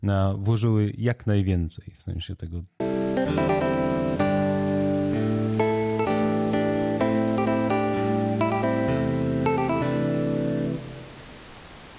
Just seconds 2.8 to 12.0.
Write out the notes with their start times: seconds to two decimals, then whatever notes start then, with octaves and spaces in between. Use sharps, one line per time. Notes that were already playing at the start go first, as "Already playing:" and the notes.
Already playing: C3 G3 E4 A4
3.17 C4
3.26 E2 D3 G3 D4
3.38 C4 E4
3.49 D4 G4
3.61 C4 E4
4.19 G2 D3 G3 D4 G4
5.13 A2 A3
5.60 E4 A4
5.99 A4
6.07 A2 E3 A3 D4 G4
6.53 D4 G4
7.00 A2 A3 C4 E4
7.38 G4
7.47 C4 E4
7.70 D4 G4
7.94 A2 G3
8.41 E4
8.52 G4
8.63 C4 E4
8.87 E2 C3 A3
9.46 A4
9.58 G4
9.69 E4
9.81 C3 E3 A3 D4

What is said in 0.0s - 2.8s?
włożyły jak najwięcej, w sensie tego,